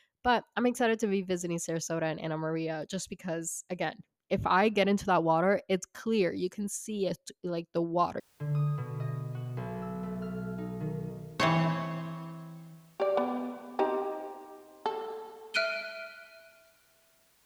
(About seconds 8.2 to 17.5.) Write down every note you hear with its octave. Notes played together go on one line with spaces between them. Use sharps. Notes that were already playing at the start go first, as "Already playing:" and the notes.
D3
D#6
B2
D#5
F#4
B1
E6
A3
F6
D#4
D#3
E3 C4 C#5
G4 D5
B3
C4 D#4 G4
A4
E5 F6 F#6 D7 D#7 G7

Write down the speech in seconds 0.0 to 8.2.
But i'm excited to be visiting sarasota and anna maria just because again if i get into that water it's clear. You can see it like the water.